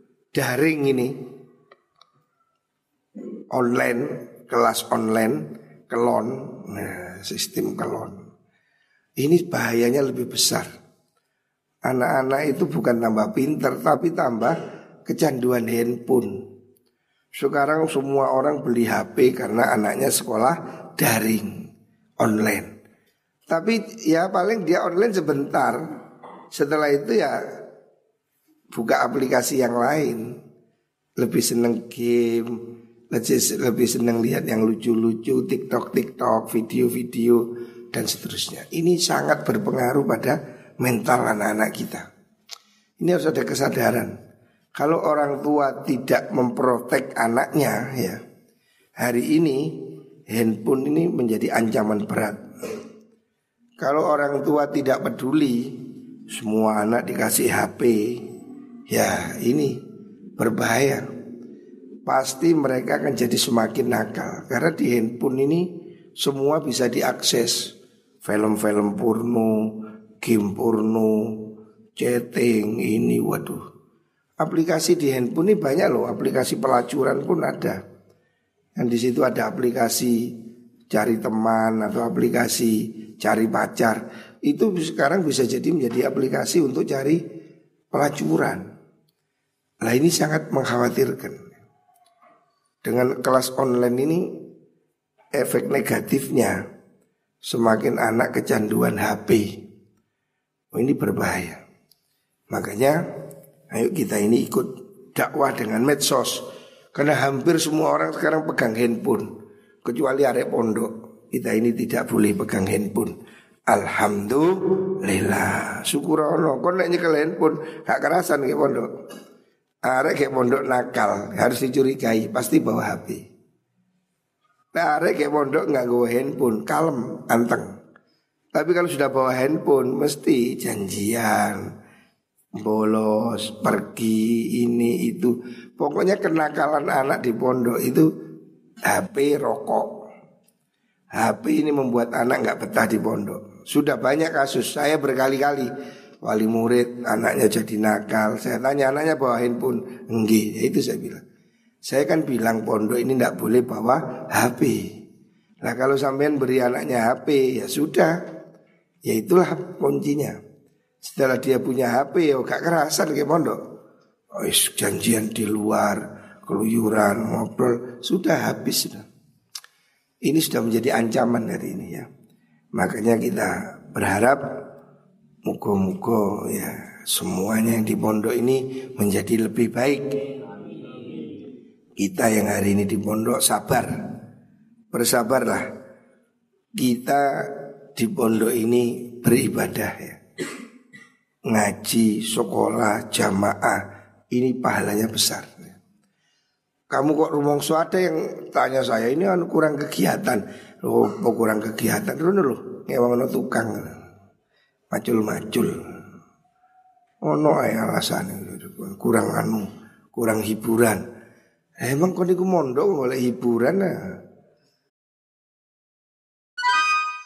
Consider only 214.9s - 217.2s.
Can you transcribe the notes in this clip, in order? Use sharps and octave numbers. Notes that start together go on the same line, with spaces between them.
F#6
B5
G6
D#6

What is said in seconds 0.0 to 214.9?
daring ini online kelas online kelon nah, sistem kelon ini bahayanya lebih besar anak-anak itu bukan tambah pinter tapi tambah kecanduan handphone sekarang semua orang beli HP karena anaknya sekolah daring, online. Tapi ya paling dia online sebentar. Setelah itu ya buka aplikasi yang lain, lebih seneng game, lebih lebih seneng lihat yang lucu-lucu, TikTok, TikTok, video-video dan seterusnya. Ini sangat berpengaruh pada mental anak-anak kita. Ini harus ada kesadaran. Kalau orang tua tidak memprotek anaknya ya, hari ini handphone ini menjadi ancaman berat. Kalau orang tua tidak peduli, semua anak dikasih HP, ya ini berbahaya. Pasti mereka akan jadi semakin nakal karena di handphone ini semua bisa diakses. Film-film porno, game porno, chatting ini waduh. Aplikasi di handphone ini banyak loh, aplikasi pelacuran pun ada. Dan di situ ada aplikasi cari teman atau aplikasi cari pacar. Itu sekarang bisa jadi menjadi aplikasi untuk cari pelacuran. Nah ini sangat mengkhawatirkan. Dengan kelas online ini efek negatifnya semakin anak kecanduan HP. Oh, ini berbahaya. Makanya ayo kita ini ikut dakwah dengan medsos. Karena hampir semua orang sekarang pegang handphone. Kecuali arek pondok. Kita ini tidak boleh pegang handphone. Alhamdulillah. Syukur Allah. Kau nek nyekel handphone gak kerasan ke pondok. Arek ke pondok nakal harus dicurigai pasti bawa HP. Nah, arek ke pondok nggak bawa handphone kalem anteng. Tapi kalau sudah bawa handphone mesti janjian bolos, pergi, ini itu. Pokoknya kenakalan anak di pondok itu HP rokok. HP ini membuat anak nggak betah di pondok. Sudah banyak kasus. Saya berkali-kali wali murid anaknya jadi nakal. Saya tanya anaknya bawa handphone, enggak. Ya itu saya bilang. Saya kan bilang pondok ini tidak boleh bawa HP. Nah kalau sampean beri anaknya HP ya sudah, ya itulah kuncinya. Setelah dia punya HP ya gak kerasan ke pondok. Oh, janjian di luar, keluyuran, ngobrol, sudah habis sudah. Ini sudah menjadi ancaman dari ini ya. Makanya kita berharap muka-muka ya semuanya yang di pondok ini menjadi lebih baik. Kita yang hari ini di pondok sabar, bersabarlah. Kita di pondok ini beribadah ya ngaji, sekolah, jamaah ini pahalanya besar. Kamu kok rumongso ada yang tanya saya ini anu kurang kegiatan. Oh, kurang kegiatan dulu dulu. Ngewang tukang. Macul-macul. Ono ae alasan kurang anu, kurang hiburan. Emang kau niku mondok boleh hiburan nah.